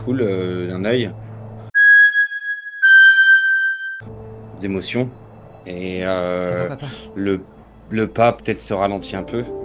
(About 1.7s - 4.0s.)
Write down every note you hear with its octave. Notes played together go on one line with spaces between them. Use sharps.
G#6
G6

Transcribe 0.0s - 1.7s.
coule euh, d'un œil